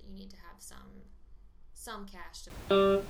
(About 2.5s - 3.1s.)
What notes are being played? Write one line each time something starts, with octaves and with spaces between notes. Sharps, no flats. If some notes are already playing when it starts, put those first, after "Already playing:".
G3